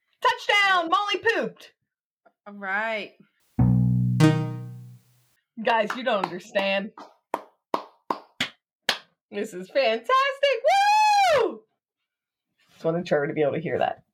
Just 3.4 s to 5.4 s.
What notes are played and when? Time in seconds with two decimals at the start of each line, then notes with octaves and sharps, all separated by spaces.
3.59 B2 F#3 B3
4.20 D#3 D#4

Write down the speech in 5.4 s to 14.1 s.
Guys, you don't understand. This is fantastic. Woo! Just wanted Trevor to be able to hear that.